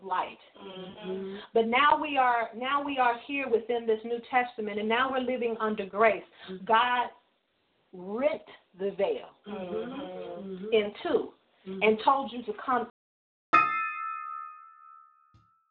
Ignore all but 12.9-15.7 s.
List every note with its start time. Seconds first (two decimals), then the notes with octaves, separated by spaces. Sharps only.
13.53 D#6 E6 A6 C7 D#7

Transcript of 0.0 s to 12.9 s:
light. Mm-hmm. But now we are now we are here within this New Testament, and now we're living under grace. God rent the veil in two and told you to come